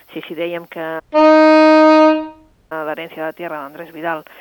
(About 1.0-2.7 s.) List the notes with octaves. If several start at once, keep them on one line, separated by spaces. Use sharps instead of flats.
D#4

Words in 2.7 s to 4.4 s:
l'herència de la Tierra d'Andrés Vidal